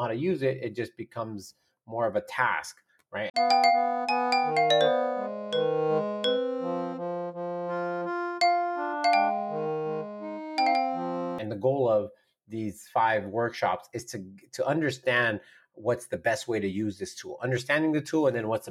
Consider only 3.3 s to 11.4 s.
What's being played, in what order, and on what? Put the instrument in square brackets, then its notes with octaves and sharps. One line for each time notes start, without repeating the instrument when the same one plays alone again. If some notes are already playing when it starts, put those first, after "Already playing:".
[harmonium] B3 [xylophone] F5
[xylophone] G5
F5
[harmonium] B3
[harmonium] B3 [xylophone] G#5
[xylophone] G5
[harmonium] D#3
[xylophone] F5
D5
[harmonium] B3 [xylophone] C5
[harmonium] G#3
[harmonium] D#3 [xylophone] B4
[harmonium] G#3
[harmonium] C4 [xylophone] B4
[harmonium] F3
F3
F3
F4
F4
[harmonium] F4 [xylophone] F5
[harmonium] D4
[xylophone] F5
[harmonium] G#3 [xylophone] G5
[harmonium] D#3
G#3
D#4
[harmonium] C4 [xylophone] G5
[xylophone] F5
G5
[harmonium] F3